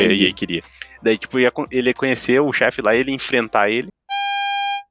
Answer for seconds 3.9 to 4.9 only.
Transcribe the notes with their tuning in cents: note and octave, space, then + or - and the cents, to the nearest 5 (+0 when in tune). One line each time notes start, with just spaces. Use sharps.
G5 +40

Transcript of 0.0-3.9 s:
EA queria. Daí, tipo, ia, ele ia conhecer o chefe lá, ele ia enfrentar ele.